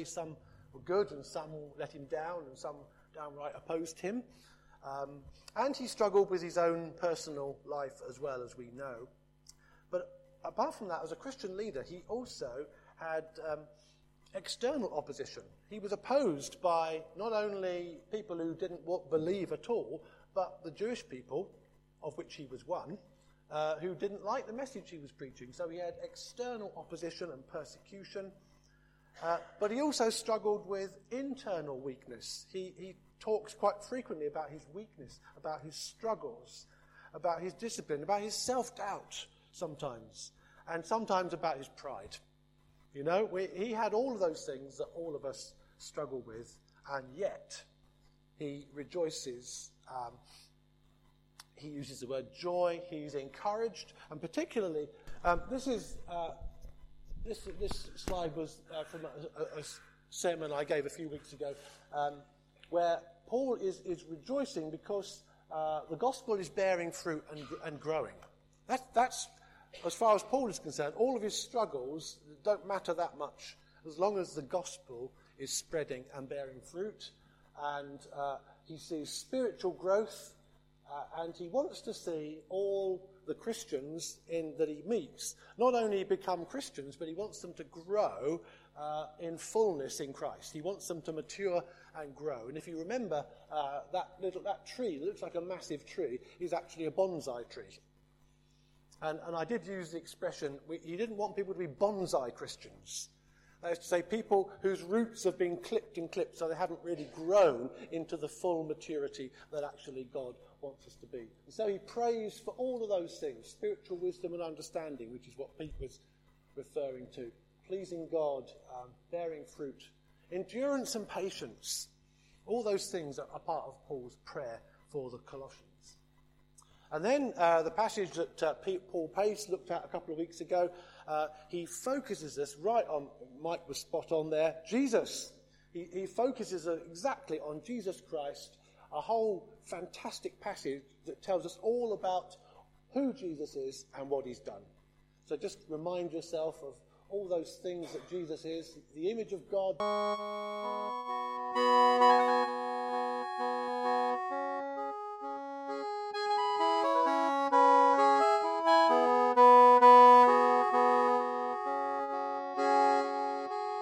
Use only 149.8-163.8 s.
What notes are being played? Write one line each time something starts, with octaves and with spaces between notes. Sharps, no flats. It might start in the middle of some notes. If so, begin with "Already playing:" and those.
Already playing: G#3 C#6
G#3
B3
F#4
B3 B5
F#4 B5
G#5
F#5
G#5
B3
F#4
B3
F#4
C#4
G#4
C#4
G#4
G#4 G#5
G#5
B5
E4 B5
C#5
B4
C#4 C#5
C#4 B4
G#4 C#5
E5
E4
G#5
B3 G#4
B3 B4
B3 B4
F#4 G#4
B3 G#4
F#4
C#4
F#4
C#4 G#4
F#4
G#4